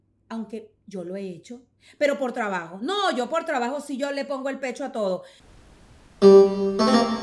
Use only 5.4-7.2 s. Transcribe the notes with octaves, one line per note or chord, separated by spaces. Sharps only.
G3
A3
C4
A#3